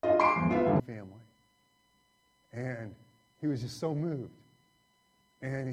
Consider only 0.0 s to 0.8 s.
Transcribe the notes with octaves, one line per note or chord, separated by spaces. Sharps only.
D4 F4 D#5
C6 D6 C7 D7
G#1 E2
B3 F4 B4 E5
D#2 D3 G3 A#3 C#4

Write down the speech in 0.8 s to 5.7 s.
family. And he was just so moved. And